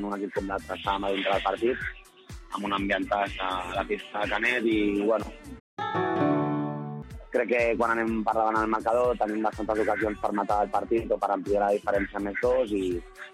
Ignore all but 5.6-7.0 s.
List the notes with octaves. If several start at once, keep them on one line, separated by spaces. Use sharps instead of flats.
G#4 A4
E3 F#4
D3 A3